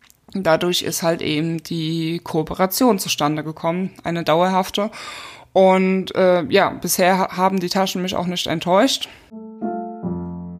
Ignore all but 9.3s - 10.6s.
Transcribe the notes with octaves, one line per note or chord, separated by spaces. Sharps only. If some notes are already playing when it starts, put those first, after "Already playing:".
Already playing: A3
A3 F4
F2